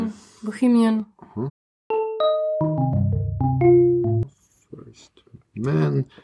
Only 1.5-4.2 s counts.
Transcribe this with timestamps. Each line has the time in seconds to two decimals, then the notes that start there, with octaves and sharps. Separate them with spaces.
1.90 A4
2.20 D#5
2.61 D#3
2.78 C3
2.93 G2
3.13 D2
3.41 C3
3.61 F4
4.04 A2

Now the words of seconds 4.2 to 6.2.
First Man,